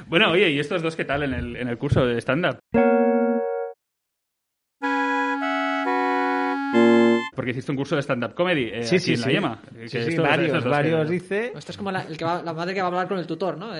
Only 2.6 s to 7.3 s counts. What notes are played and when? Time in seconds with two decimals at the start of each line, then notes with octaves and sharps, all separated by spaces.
2.74 A#3 B3 A#4 C#5 F#5
4.83 C#4 B4 G#5
5.42 E5 F#5
5.86 F#4 B4
6.73 A#2 A5 C6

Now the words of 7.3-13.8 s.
Porque hiciste un curso de stand-up comedy eh, Sí, aquí sí, en La sí. Yema. Sí, sí, estos- varios, varios que- dice. Esto es como la, el que va- la madre que va a hablar con el tutor, ¿no?